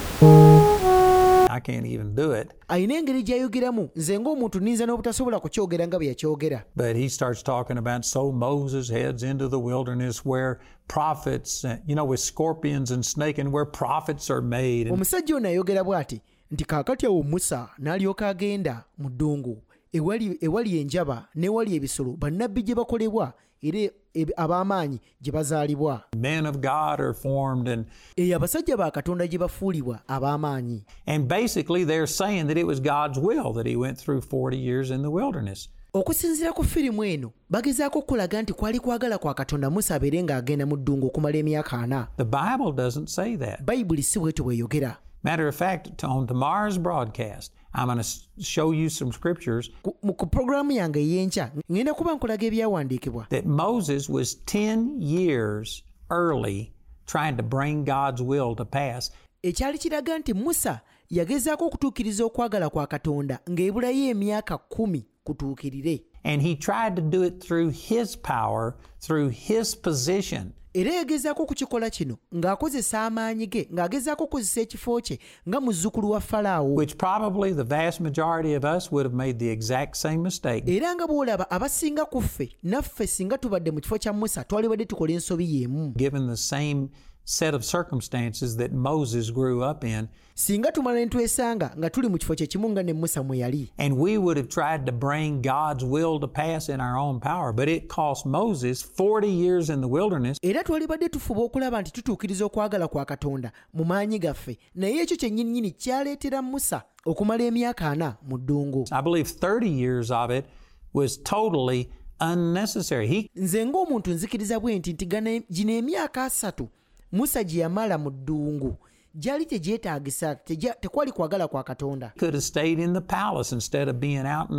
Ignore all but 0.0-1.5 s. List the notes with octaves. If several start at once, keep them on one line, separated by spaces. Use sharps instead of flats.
D#3 G#4
F#4